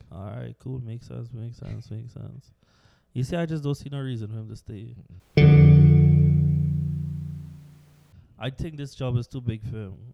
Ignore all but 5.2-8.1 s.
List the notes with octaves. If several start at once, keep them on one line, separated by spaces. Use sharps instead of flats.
F2 D3